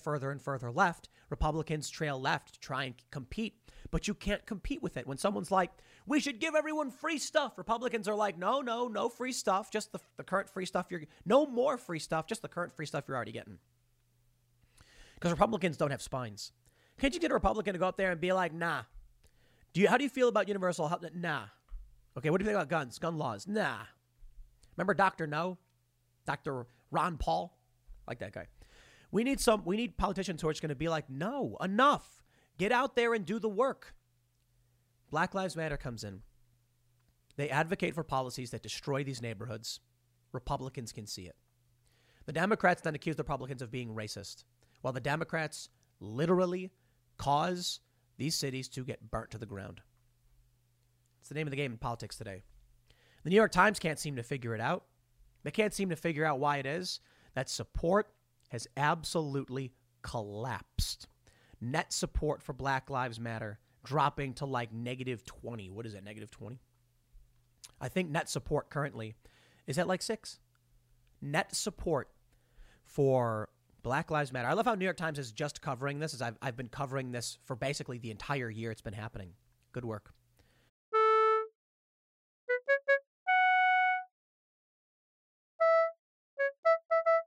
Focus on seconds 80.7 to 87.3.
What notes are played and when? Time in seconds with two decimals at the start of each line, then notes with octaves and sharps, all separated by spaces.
80.94 A4
82.49 B4
82.69 C#5
82.88 C#5
83.28 F#5
85.61 E5
86.39 C#5
86.65 E5
86.91 E5
87.06 E5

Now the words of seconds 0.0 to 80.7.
further and further left. Republicans trail left to try and compete, but you can't compete with it. When someone's like, we should give everyone free stuff, Republicans are like, no, no, no free stuff, just the, the current free stuff you're, no more free stuff, just the current free stuff you're already getting. Because Republicans don't have spines. Can't you get a Republican to go up there and be like, nah? Do you, how do you feel about universal health? Nah. Okay, what do you think about guns, gun laws? Nah. Remember Dr. No? Dr. Ron Paul, like that guy. We need some. We need politicians who are just to be like, no, enough. Get out there and do the work. Black Lives Matter comes in. They advocate for policies that destroy these neighborhoods. Republicans can see it. The Democrats then accuse the Republicans of being racist, while the Democrats literally cause these cities to get burnt to the ground. It's the name of the game in politics today. The New York Times can't seem to figure it out. They can't seem to figure out why it is that support has absolutely collapsed. Net support for Black Lives Matter dropping to like negative 20. What is that, negative 20? I think net support currently is at like six. Net support for Black Lives Matter. I love how New York Times is just covering this, as I've, I've been covering this for basically the entire year it's been happening. Good work.